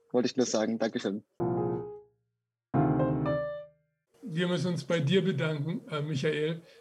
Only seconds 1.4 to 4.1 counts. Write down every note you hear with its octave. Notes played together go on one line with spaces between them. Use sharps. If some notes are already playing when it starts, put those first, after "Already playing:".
Already playing: C2 A#2 F3
G#4
D2 C3 D#3 F4
C5
D5